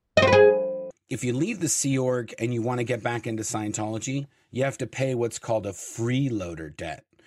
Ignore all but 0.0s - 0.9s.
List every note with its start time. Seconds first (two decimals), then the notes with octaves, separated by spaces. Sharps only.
0.17 D#5
0.22 C4
0.27 B4
0.32 G#4